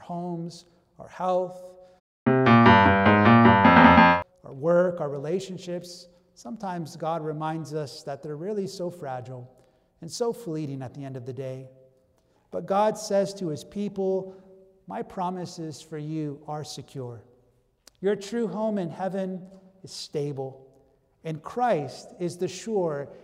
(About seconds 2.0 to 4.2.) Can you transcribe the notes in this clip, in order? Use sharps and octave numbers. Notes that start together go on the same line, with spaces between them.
C3
A#2
G2
G2
G#2
A#2
G2
F2
E2
F2
F2